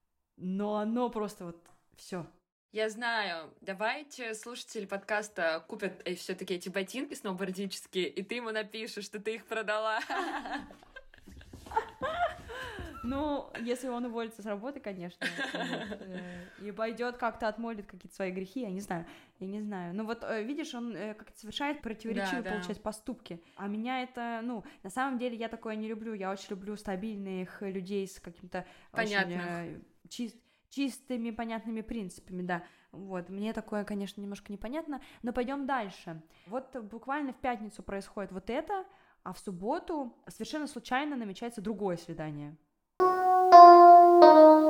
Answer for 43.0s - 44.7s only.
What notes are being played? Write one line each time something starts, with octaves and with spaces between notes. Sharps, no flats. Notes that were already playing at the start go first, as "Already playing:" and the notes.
Already playing: F#4
F4
D#4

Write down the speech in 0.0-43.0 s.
Но оно просто вот все, я знаю. Давайте слушатели подкаста купят э, все таки эти ботинки сноубордические, и ты ему напишешь, что ты их продала. Ну, если он уволится с работы, конечно. Э, и пойдет как-то отмолит какие-то свои грехи, я не знаю. Я не знаю. Ну вот, э, видишь, он как-то совершает противоречивые, да, получается, поступки. А меня это, ну, на самом деле я такое не люблю. Я очень люблю стабильных людей с каким-то... Понятно. Чист, чистыми, понятными принципами, да. Вот, мне такое, конечно, немножко непонятно, но пойдем дальше. Вот буквально в пятницу происходит вот это, а в субботу совершенно случайно намечается другое свидание.